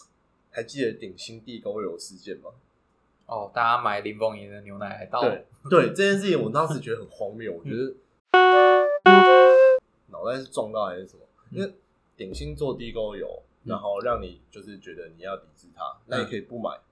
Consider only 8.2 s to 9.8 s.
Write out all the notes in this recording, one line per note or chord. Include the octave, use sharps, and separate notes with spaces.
F#4
D5
G3 F#4
C5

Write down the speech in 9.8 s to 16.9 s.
脑袋是撞到还是什么？因为顶新做地沟油，嗯然后让你就是觉得你要抵制它，那你可以不买。